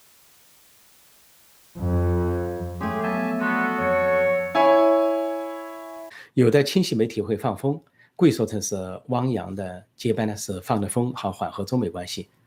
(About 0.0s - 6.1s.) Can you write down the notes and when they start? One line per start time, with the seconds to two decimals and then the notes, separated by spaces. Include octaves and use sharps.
1.78 F2
2.81 A3 C#4 G4 G#4 C6
3.03 F3 F#3 B3 E5 G#5 A5
3.41 G3 B3 F#4 A4 C6
3.79 F2 C#5
4.55 E4 C#5 G#5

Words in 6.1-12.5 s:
有的亲戚媒体会放风，故意说成是汪洋的接班呢，是放的风，好缓和中美关系，